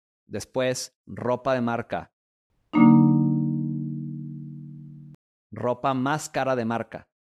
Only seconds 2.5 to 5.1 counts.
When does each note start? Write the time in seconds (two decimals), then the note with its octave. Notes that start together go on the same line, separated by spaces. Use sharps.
2.74 D3 F#3 A#3 D4 D#4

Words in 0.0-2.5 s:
Después ropa de marca.